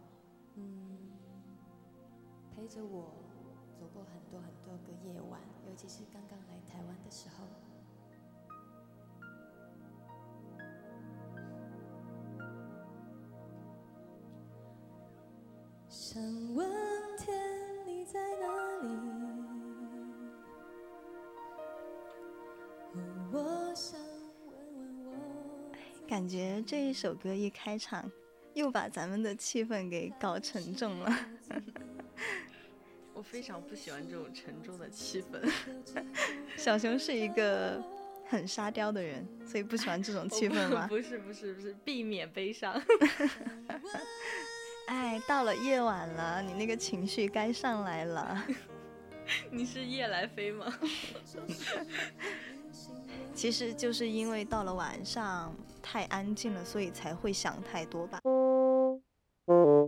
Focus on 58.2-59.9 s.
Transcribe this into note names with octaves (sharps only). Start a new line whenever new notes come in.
C4
F3
D3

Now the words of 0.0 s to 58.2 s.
嗯，陪着我。走过很多很多个夜晚，尤其是刚刚来台湾的时候。想问天，你在哪里？我想问问我。感觉这一首歌一开场，又把咱们的气氛给搞沉重了。我非常不喜欢这种沉重的气氛。小熊是一个很沙雕的人，所以不喜欢这种气氛吗？不是不是不是，避免悲伤。哎，到了夜晚了，你那个情绪该上来了。你是夜来飞吗？其实就是因为到了晚上太安静了，所以才会想太多吧。